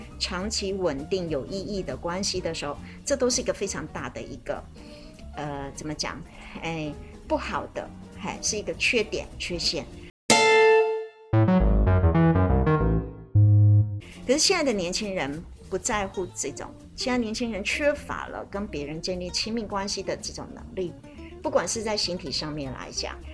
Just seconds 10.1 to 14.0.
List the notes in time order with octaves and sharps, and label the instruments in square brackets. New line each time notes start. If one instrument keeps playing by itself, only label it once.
[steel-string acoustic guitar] A4 F5
[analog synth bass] A2
F#3
G#1
F#2
E2
E3
F#2
C2
D#3
A1
[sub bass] G#2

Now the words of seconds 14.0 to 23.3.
可是现在的年轻人不在乎这种，现在年轻人缺乏了跟别人建立亲密关系的这种能力，不管是在形体上面来讲。